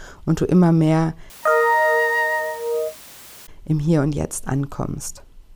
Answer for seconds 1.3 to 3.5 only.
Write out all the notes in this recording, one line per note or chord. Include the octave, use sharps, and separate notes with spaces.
A#4 D#5 A#5